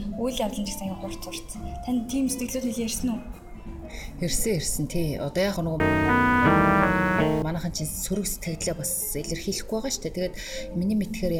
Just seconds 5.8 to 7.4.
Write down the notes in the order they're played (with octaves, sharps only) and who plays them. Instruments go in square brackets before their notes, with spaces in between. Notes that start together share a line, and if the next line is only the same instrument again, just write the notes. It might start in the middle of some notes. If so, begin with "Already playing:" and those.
Already playing: [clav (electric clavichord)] F#2 D#3 A3 [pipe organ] D#4
[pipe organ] B3
[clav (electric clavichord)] E2 D#3 A3 E4 [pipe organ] G3
[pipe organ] F#3
[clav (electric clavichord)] D#3 A3